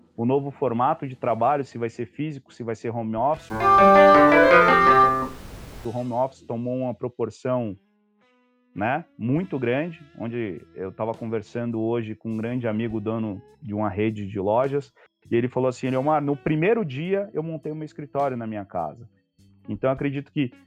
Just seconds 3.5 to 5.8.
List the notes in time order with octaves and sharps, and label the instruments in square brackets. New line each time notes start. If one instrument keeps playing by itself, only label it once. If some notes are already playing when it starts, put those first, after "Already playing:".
Already playing: [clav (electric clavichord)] A2
[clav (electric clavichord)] F4 [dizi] G4
[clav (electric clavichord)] G3
D4
D3
[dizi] A4
[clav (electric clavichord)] E4 [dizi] B4
[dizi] C5
[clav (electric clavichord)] F3 [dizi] B4
[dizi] A4
[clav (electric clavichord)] C4 [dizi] G4
[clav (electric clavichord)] C3